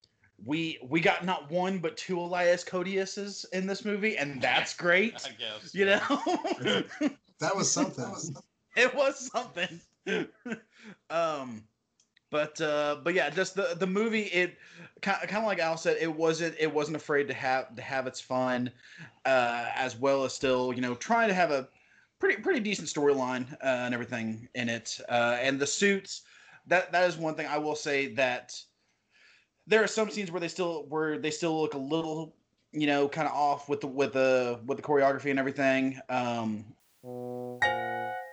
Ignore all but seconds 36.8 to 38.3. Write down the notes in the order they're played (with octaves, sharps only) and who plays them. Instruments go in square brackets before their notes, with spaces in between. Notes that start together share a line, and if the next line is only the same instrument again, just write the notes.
[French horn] B2
[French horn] A#2 [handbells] C5 F5 G#5 [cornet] F#5 [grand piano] A#6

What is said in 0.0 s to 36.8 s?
we we got not one but two Elias Koteases in this movie, and that's great. I guess. You know, That was something. it was something. um, but uh, but yeah, just the the movie. It kind of like Al said, it wasn't it wasn't afraid to have to have its fun, uh, as well as still you know trying to have a pretty pretty decent storyline uh, and everything in it. Uh, and the suits that that is one thing I will say that there are some scenes where they still where they still look a little you know kind of off with the with the with the choreography and everything um